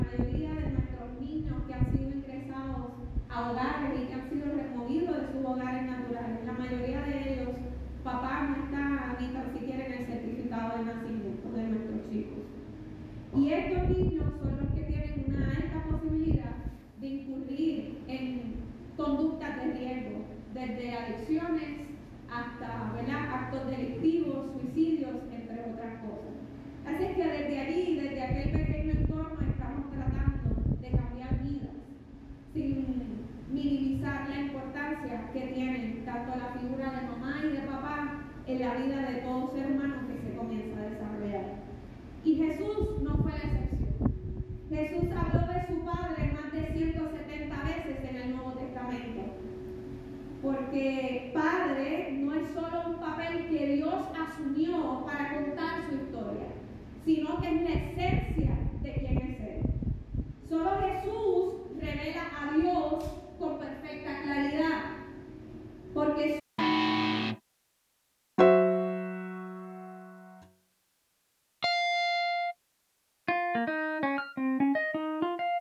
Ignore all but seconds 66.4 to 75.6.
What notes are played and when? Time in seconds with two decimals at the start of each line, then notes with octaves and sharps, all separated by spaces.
66.59 A2 D#4 F#4 B5
68.38 F#3 F#4 C5 E5
71.64 F5
73.28 F4
73.55 A#3
73.67 D#4
74.03 C#4
74.18 F6
74.37 C4
74.60 C#4
74.75 D#5
74.94 D#4
75.22 F4
75.39 F5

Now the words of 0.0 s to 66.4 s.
mayoría de nuestros niños que han sido ingresados a hogares y que han sido removidos de sus hogares naturales, la mayoría de ellos, papá no está ni tan siquiera en el certificado de nacimiento de nuestros chicos. Y estos niños son los que tienen una alta posibilidad de incurrir en conductas de riesgo, desde adicciones hasta actos delictivos, suicidios, entre otras cosas. Así que desde allí, desde aquel pequeño entorno, estamos tratando de cambiar vidas, sin minimizar la importancia que tiene tanto la figura de mamá y de papá en la vida de todo ser humano que se comienza a desarrollar. Y Jesús no fue la excepción. Jesús habló de su Padre más de 170 veces en el Nuevo Testamento. Padre no es solo un papel que Dios asumió para contar su historia sino que es la esencia de quién es Él. Solo Jesús revela a Dios con perfecta claridad, porque